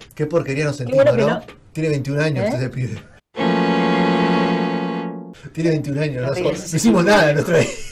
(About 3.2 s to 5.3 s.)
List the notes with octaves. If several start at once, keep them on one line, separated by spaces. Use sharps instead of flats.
F3 F#3 A3 A#3 C#4 B4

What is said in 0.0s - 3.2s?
Qué porquería nos sentimos, bueno ¿no? no. Tiene 21 años, ¿Eh? ese pibe.